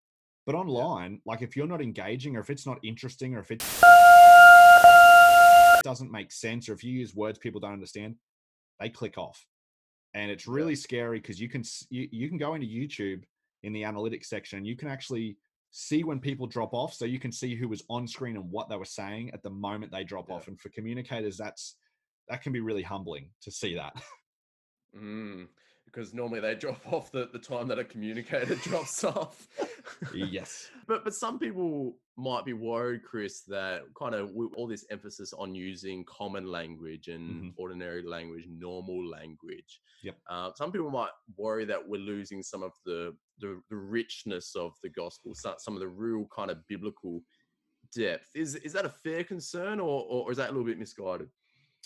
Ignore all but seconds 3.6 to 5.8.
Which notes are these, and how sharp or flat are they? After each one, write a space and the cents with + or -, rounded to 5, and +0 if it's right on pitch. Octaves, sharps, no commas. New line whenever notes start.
F5 +10
F5 +0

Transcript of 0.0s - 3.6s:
But online, like if you're not engaging or if it's not interesting or if it